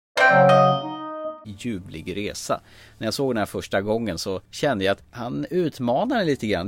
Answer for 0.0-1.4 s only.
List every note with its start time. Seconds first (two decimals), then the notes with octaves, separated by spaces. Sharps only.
0.17 C4 C5 D5 E5 G5
0.30 C#3 F#3
0.49 D#5
0.83 D#4